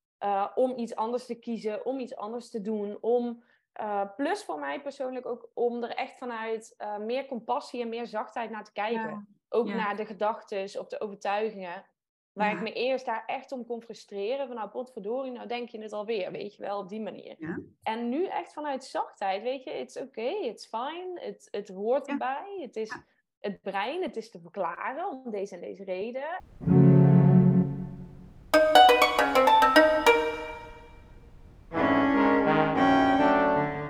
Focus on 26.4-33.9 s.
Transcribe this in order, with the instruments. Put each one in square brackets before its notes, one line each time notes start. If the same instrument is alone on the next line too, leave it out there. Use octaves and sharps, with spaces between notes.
[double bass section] C#3 F3 F#3 A3
[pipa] D#4
F#5
B4
C#6
C#3
C4
A5
C4
D#4
A#4
[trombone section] F2 G#2 E3 [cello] C#4 D4
[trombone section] G#2 G#3 A#4
D#3 G#3
[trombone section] A#1 F#2 [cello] C#4 G5
[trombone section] F#3 A3 D4
[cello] D3